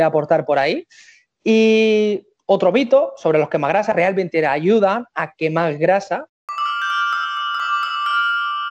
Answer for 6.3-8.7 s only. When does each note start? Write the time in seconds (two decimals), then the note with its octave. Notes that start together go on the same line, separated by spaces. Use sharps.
6.49 D6
6.58 E6
6.66 F6
6.82 G6
6.90 F6
7.13 E6
7.37 E6
7.54 E6
7.60 D6
7.83 E6
8.06 F6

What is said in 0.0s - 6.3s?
a aportar por ahí. Y otro mito sobre los quemagrasas realmente ayudan a quemar grasa,